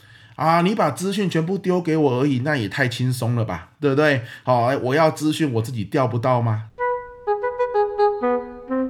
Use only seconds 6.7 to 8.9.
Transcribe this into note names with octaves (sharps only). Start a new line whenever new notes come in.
B4
G#4
B4
B4
G#4
G#4
B3
C4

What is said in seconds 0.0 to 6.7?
啊，你把资讯全部丢给我而已，那也太轻松了吧，对不对？好，我要资讯我自己调不到吗？